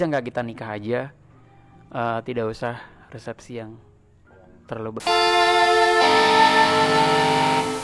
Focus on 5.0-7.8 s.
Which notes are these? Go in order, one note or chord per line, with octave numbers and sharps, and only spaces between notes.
F4 A4
C4 D#4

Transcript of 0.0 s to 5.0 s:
nggak kita nikah aja uh, tidak usah resepsi yang terlalu